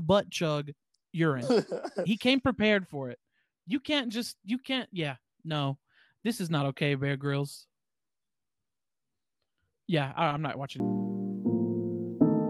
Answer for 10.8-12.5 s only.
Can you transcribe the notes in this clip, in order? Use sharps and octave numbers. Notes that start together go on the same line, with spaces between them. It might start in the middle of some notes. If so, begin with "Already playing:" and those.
Already playing: A#2 G3 D4 F4
A2 F3 A#3
D#3 A3 D#4 A4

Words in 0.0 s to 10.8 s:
butt chug urine. he came prepared for it. You can't just you can't yeah, no. This is not okay, Bear Grylls. Yeah, I, I'm not watching